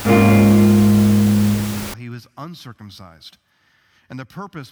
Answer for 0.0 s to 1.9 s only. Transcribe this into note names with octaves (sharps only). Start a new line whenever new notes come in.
G#2 A#3 C#4 F4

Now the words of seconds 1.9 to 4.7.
he was uncircumcised. And the purpose